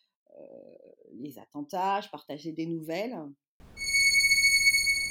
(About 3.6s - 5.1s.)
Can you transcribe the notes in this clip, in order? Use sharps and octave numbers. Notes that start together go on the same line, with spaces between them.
C#7